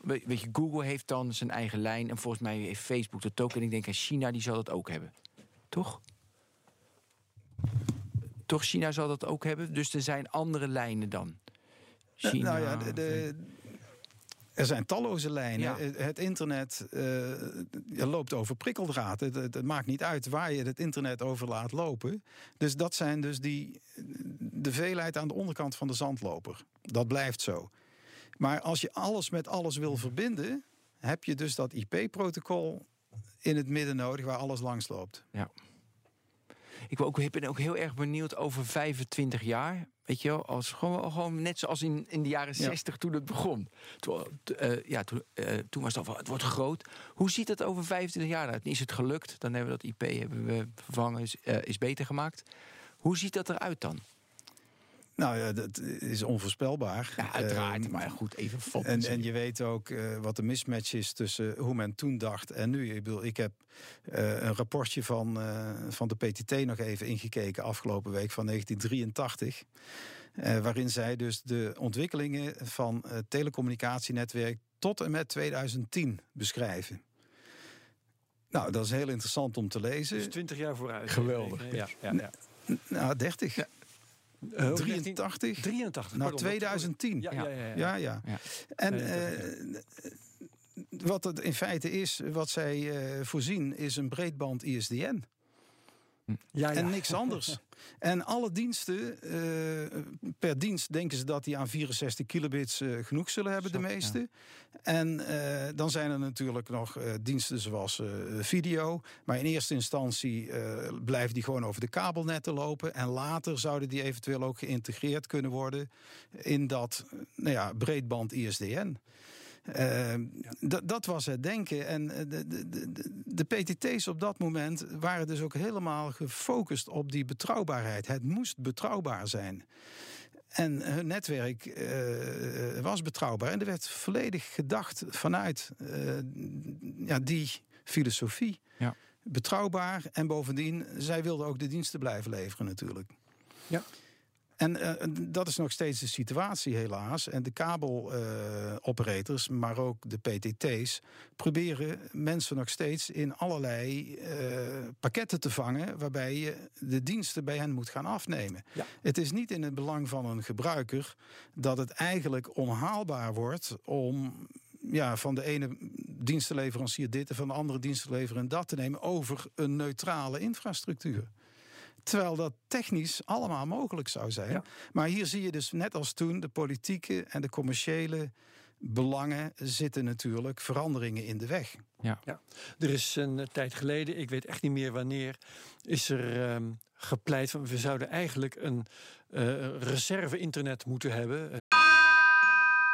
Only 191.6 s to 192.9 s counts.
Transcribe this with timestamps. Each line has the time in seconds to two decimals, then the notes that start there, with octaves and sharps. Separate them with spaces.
191.72 B5 D#6 G6 D#7
192.43 D#7